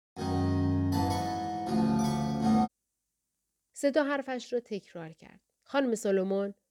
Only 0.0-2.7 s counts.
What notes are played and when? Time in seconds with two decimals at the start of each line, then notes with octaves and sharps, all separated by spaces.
0.17 F#2 D#3 G#3
0.92 G#2 E3 G#3 A5 B5
1.10 B5 C#6
1.67 D2 C#3 F3
1.99 D6
2.04 B5 C#6
2.40 A2 E3 G3 B3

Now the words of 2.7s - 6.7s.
صدا حرفش را تکرار کرد. خانم سولومون